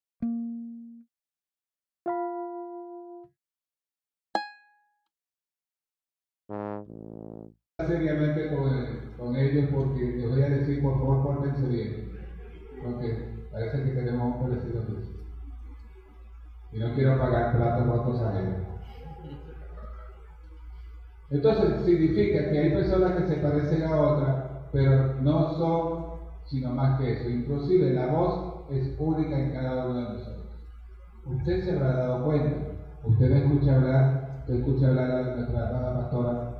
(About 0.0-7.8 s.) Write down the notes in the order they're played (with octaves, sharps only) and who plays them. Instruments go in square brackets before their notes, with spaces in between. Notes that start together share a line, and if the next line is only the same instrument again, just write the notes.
[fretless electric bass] A#3
[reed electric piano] F4 F5 B5
[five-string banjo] G#5
[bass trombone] G#2
A1